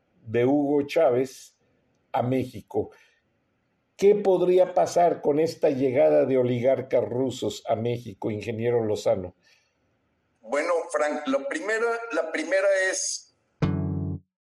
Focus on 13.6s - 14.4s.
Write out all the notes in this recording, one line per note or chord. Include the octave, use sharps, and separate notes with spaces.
F#2 D3 E3